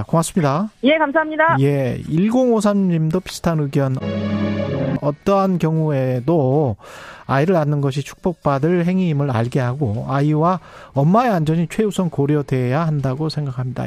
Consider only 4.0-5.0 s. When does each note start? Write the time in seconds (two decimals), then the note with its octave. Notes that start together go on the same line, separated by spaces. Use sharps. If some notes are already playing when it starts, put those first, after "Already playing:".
Already playing: G2 E3 G#3 C#5
4.14 D5
4.60 E2 C#3 F3 G#3 C4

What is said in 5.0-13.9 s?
어떠한 경우에도 아이를 낳는 것이 축복받을 행위임을 알게 하고 아이와 엄마의 안전이 최우선 고려돼야 한다고 생각합니다.